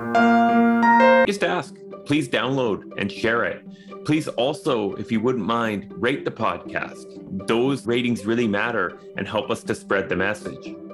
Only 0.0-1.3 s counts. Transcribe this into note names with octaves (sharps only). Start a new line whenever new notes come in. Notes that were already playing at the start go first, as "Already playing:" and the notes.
Already playing: A#2
A#3 F5
A#3
A#3 A#5
C5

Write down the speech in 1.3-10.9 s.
just ask please download and share it. Please also, if you wouldn't mind, rate the podcast. Those ratings really matter and help us to spread the message.